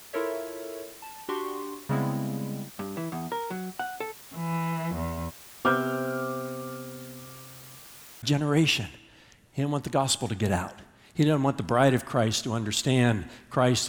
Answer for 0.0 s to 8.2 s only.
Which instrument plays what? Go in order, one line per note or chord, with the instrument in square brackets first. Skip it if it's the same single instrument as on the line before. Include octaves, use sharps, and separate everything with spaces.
[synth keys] E4 F4 A4 A#4 C#5 E5
A5
D4 F#4 G4 C6 C#6
C#3 G3 G#3 B3 C4 E4
[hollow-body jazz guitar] G2
E3
E2
A#4
F#3
F#5
A4
[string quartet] E3
E2
[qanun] C3 [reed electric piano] B3 E6 [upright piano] D6 F6 G6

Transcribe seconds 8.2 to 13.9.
generation. He didn't want the gospel to get out. He didn't want the bride of Christ to understand Christ